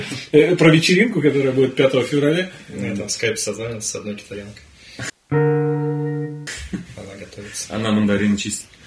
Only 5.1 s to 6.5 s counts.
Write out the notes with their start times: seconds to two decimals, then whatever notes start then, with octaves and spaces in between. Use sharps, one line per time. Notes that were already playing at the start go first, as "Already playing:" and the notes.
5.32 D3 A#4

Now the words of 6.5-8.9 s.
Она готовится. Она мандарин чистит.